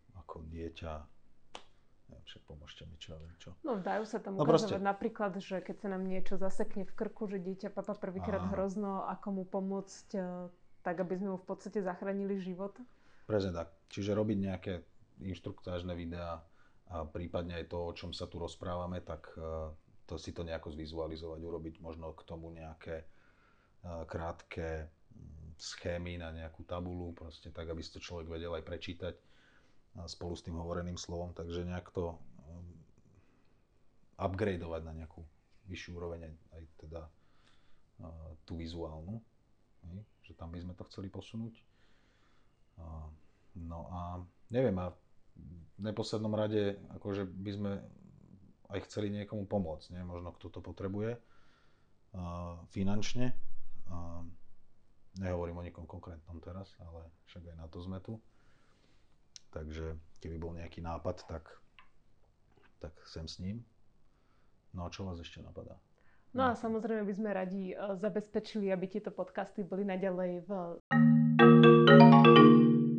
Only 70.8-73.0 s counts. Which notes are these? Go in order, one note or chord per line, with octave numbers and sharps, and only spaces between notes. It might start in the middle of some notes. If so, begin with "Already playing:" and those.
D#3 A#3
D#3 A#3 F4 A#4
F4 A#4
D#3 A#3 G#4 C#5
F5 A#5
G#5 C#6
F4 A#4
C#3 A#3 D#4 G#4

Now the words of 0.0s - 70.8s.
ako dieťa Neviem, však pomôžte mi, čo ja viem čo. No dajú sa tam No ukazovať proste. napríklad, že keď sa nám niečo zasekne v krku, že dieťa papa prvýkrát hrozno, ako mu pomôcť, e, tak aby sme mu v podstate zachránili život. Presne tak. Čiže robiť nejaké inštruktážne videá a prípadne aj to, o čom sa tu rozprávame, tak eh, to si to nejako zvizualizovať, urobiť možno k tomu nejaké eh, krátke mm, schémy na nejakú tabulu, proste tak, aby si to človek vedel aj prečítať a spolu s tým hovoreným slovom, takže nejak to um, upgradeovať na nejakú vyššiu úroveň aj, teda tú vizuálnu, že tam by sme to chceli posunúť. No a neviem, a v neposlednom rade akože by sme aj chceli niekomu pomôcť, nie? možno kto to potrebuje uh, finančne. Uh, nehovorím o nikom konkrétnom teraz, ale však aj na to sme tu. Takže keby bol nejaký nápad, tak, tak sem s ním. No a čo vás ešte napadá? No a samozrejme by sme radi e, zabezpečili, aby tieto podcasty boli naďalej v